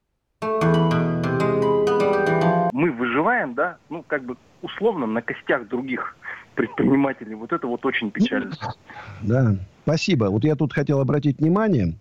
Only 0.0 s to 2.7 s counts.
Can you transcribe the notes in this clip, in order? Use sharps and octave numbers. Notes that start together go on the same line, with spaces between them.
A3
E2
B5
B2
C3
G#3
B5
B3
G3
G4
E3
F3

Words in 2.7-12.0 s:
мы выживаем, да, ну, как бы условно на костях других предпринимателей. Вот это вот очень печально. Да, спасибо. Вот я тут хотел обратить внимание,